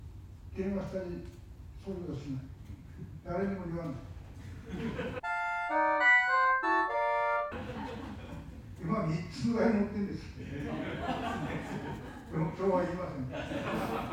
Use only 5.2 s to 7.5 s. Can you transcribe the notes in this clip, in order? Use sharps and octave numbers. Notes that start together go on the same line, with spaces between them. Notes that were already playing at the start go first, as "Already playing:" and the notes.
F5 A5
D#4 D5 F#5
F#5 B5 F#6
C5
E4 F#4 A5 E6
A#4 D5 F5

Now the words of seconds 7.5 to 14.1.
今3つぐらい。持ってるんです。でも今日は言い。ません。